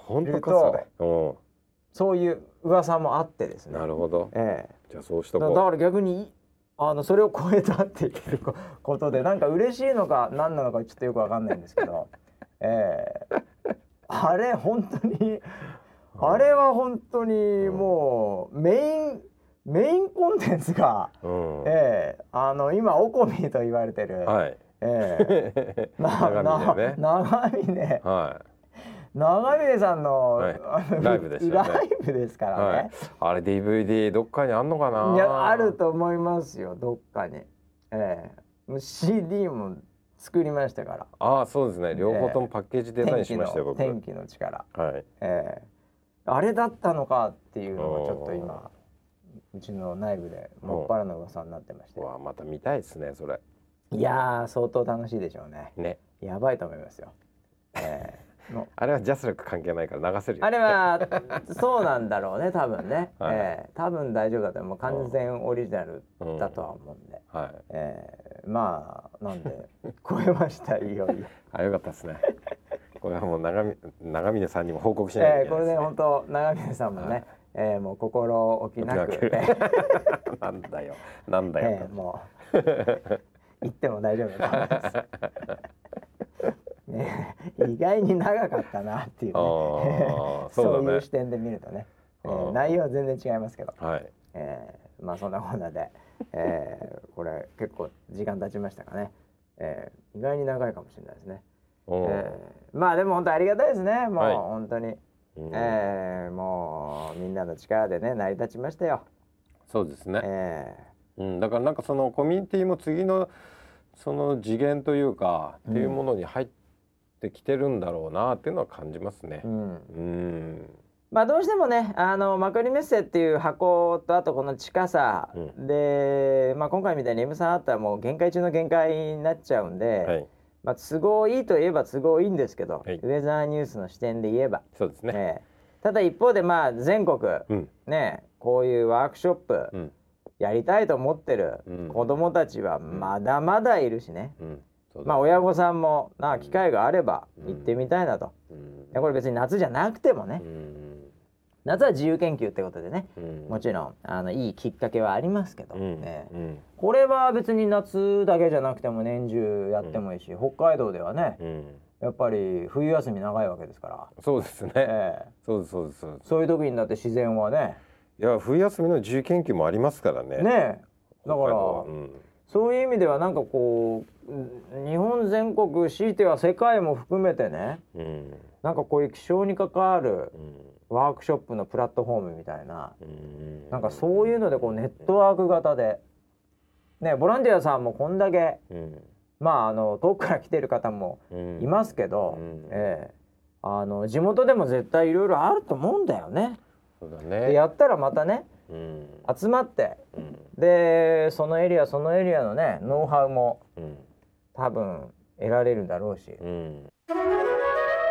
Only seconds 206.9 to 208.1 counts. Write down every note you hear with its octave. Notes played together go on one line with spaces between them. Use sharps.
E4
F#4
G#4
C#5
B4
C#5
D#5
E5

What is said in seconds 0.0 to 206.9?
るとかそれ。ういう噂もあってですんね。なるほど。ええ。じゃあそうしとこだだから逆にあのそれを超えたっていうこことでなんか嬉しいのか何なのかちょっとよくわかんないんですけど、ええ。あれ本当にあれは本当にもうメインメインコンテンツが、ううん。ええあの今オコミと言われてる、はい。ええ。な長峰ね。な長峰。は長峰さんの,、はい。ライブでしたよね。ライブですかい、らね、はい、あれ DVD どっかにあんのかな？いやあると思いますよどっかに。ええ。もう CD も 作りましたから。ああそうですね。両方ともパッケージデザインしましたよ僕。の天気の力。はい。ええあれだったのかっていうのがちょっと今うちの内部でもっぱらの噂になってまして。うわまた見たいですねそれ。いやー相当楽しいでしょうね。ね。やばいと思いますよ。ええもう。あれはジャスラック関係ないから流せるよ。あれはそうなんだろうね多分ね、 はい。ええ多分大丈夫だと思う。完全オリジナルだとは思うんで、はい。えー、まあなんで超えましたいよいよ。あよかったですねこれはもう長見長峰さんにも報告しないといえー、これでけないですね。本当長峰さんもね、はい。えーもう心置きなく、なんだよ。なんだよえー、もう言っても大丈夫だと思います。ね、意外に長かったなっていうね。そそういう視点で見るとね、えー。内容は全然違いますけど、はい。えーまあそんなこんなで、えーこれ結構時間経ちましたかね、えー意外に長いかもしれないですね。えーまあでも本当ありがたいですね。もう、はい。本当に、うん。えーもうみんなの力でね成り立ちましたよ。そうですね、えうん、だからなんかそのコミュニティも次のその次元というか、っていうものに入ってきてるんだろうなっていうのは感じますね。ー。うん。うん、まあどうしてもねあのマクリメッセっていう箱とあとこの近さうで、まあ、今回みたいに M さんあったらもう限界中の限界になっちゃうんで、はい、まあ、都合いいといえば都合いいんですけど、はい。ウェザーニュースの視点で言えば、そうですね。ええ。ただ一方でまあ全国、うん、ねこういうワークショップうん、やりたいと思ってるうん。子供たちはまだまだいるしね、うん、そうだまあ親御さんもな機会があればうん行ってみたいなと、うん。これ別に夏じゃなくてもね、うん夏は自由研究ってことでね、うん。もちろんあのいいきっかけはありますけど、うんねうん。これは別に夏だけじゃなくても年中やってもいいし、北海道ではね、うん。やっぱり冬休み長いわけですから、そうですね、ええ。そうですそうですそうです。そういう時になって自然はね。いや冬休みの自由研究もありますからね。ねえ。だから、そういう意味ではなんかこううん日本全国強いては世界も含めてねうん。なんかこういう気象に関わるうんワークショップのプラットフォームみたいな。うん。なんかそういうのでこうネットワーク型で。ねボランティアさんもこんだけうん。まああの遠くから来てる方もうん。いますけど、うん。ええ。あの地元でも絶対いろいろあると思うんだよね。そうだでねやったらまたねうん。集まってうん。でそのエリアそのエリアのねノウハウもうん。多分得られるだろうし、うん。